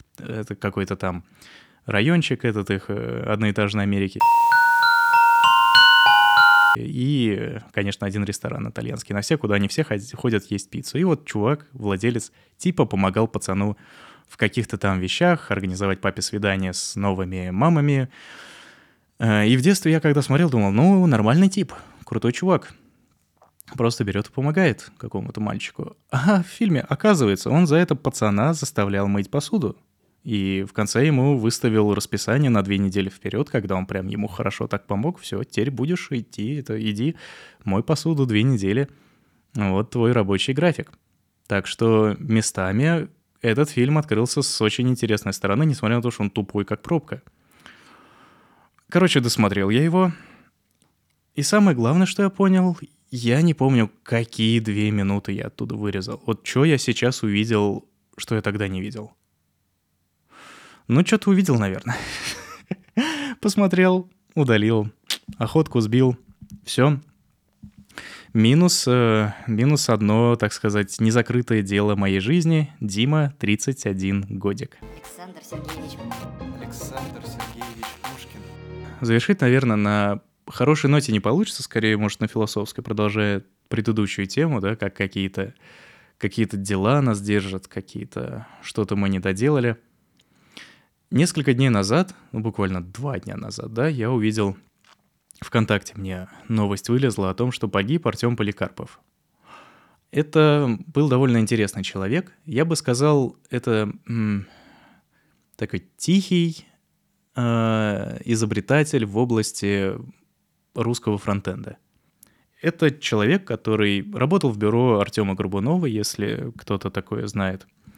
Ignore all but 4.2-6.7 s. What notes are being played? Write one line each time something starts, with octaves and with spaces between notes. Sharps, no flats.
A#5
F#6
F6
A#5
C6 F7
F#6 F#7
G#5
F6